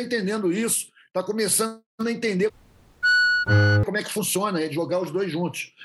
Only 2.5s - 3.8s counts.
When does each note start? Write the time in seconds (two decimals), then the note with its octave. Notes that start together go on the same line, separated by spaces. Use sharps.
3.03 F#6
3.47 G#2 F#6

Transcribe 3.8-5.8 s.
como é que funciona, é jogar os dois juntos.